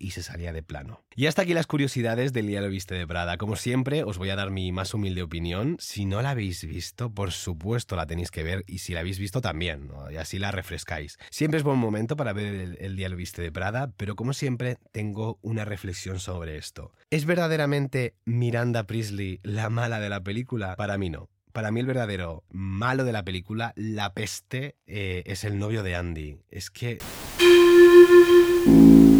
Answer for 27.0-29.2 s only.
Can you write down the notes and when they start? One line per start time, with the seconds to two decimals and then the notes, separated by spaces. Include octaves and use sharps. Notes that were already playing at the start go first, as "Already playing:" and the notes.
27.39 F4
28.66 A1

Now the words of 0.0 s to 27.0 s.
y se salía de plano. Y hasta aquí las curiosidades del día lo viste de Prada. Como siempre, os voy a dar mi más humilde opinión. Si no la habéis visto, por supuesto la tenéis que ver y si la habéis visto también, y así la refrescáis. Siempre es buen momento para ver el, el día lo viste de Prada, pero como siempre tengo una reflexión sobre esto. ¿Es verdaderamente Miranda Priestley la mala de la película? Para mí no. Para mí el verdadero malo de la película, la peste, eh, es el novio de Andy. Es que